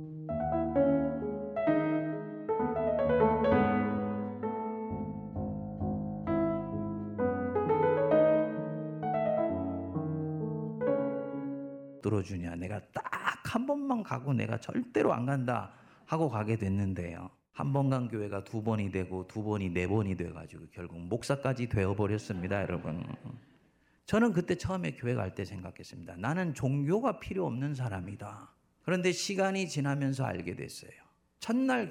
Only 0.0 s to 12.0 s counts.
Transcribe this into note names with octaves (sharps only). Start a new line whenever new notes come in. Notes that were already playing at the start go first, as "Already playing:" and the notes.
Already playing: D#3
D#2 E5
F#5
E4 E5
D#2 C#4 C#5
G#3
E5
D#3 D#4 D#5
G#3
A4
D#2 B3 B4
E5
D#5
C#5
D#2 B4
A3 A4
C#5
G#2 B3 B4
B3
A3 B3 A4
G#1
G#1
G#1
G#1 E4
G#2
F#2 B3 B4
G#4
D#3 A4
B4
C#5
A3 D#4 D#5
D#3
A3 F#5
E5
D#5
E4 E5
F#2
D#3
A3
B4
C#3 C#4 C#5
C#3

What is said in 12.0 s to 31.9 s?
들어주냐. 내가 딱한 번만 가고 내가 절대로 안 간다 하고 가게 됐는데요. 한번간 교회가 두 번이 되고 두 번이 네 번이 돼가지고 결국 목사까지 되어버렸습니다, 여러분. 저는 그때 처음에 교회 갈때 생각했습니다. 나는 종교가 필요 없는 사람이다. 그런데 시간이 지나면서 알게 됐어요. 첫날